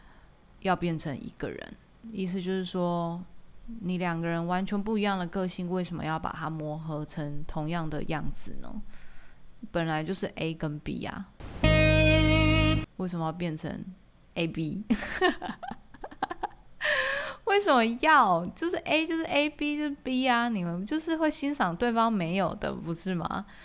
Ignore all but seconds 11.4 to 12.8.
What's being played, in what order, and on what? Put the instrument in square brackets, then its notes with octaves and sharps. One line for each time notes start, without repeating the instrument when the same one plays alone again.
[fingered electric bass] G#1 [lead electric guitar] D#4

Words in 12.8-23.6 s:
为什么要变成 A B？为什么要就是 A 就是 A，B 就是 B 啊？你们就是会欣赏对方没有的，不是吗？